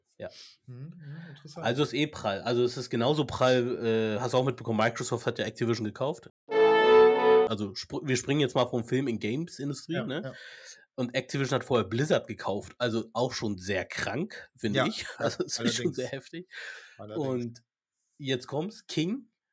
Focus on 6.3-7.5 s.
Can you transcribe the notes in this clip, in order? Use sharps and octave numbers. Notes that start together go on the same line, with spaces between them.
C#3 E3 A3 A4
B2 F#3 B3
C#3 F#3 B3 A4